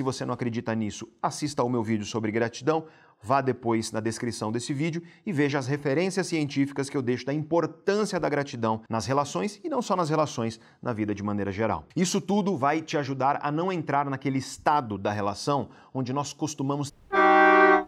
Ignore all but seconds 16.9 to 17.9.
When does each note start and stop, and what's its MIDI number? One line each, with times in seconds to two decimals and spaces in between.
17.13 17.75 55
17.13 17.75 63
17.13 17.75 66
17.13 17.75 67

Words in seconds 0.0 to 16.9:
você não acredita nisso, assista ao meu vídeo sobre gratidão Vá depois na descrição desse vídeo e veja as referências científicas que eu deixo da importância da gratidão nas relações e não só nas relações, na vida de maneira geral. Isso tudo vai te ajudar a não entrar naquele estado da relação onde nós costumamos